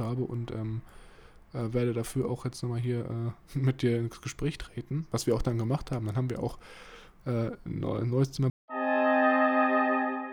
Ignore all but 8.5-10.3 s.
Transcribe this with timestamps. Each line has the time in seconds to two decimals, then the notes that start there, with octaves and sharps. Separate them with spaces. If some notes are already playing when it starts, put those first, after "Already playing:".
8.71 C4 G4 D#5 G#5 A5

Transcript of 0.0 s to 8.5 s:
habe und ähm, äh, werde dafür auch jetzt nochmal hier äh, mit dir ins Gespräch treten, was wir auch dann gemacht haben. Dann haben wir auch äh, ein neues Zimmer